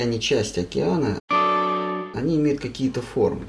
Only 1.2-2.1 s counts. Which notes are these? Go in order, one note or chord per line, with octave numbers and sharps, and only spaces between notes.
F#3 D4 A4 D6 D#6